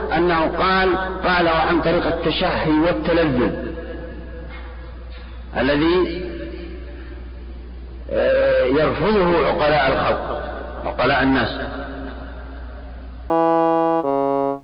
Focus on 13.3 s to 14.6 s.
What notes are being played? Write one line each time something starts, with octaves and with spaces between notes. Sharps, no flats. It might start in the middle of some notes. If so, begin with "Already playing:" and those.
Already playing: E3
C#3